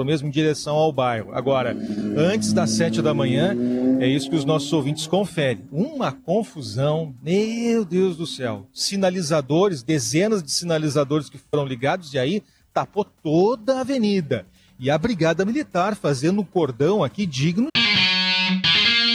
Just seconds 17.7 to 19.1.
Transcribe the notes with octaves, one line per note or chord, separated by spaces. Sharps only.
A#3
G#3
F#3
E3
G#3
A#3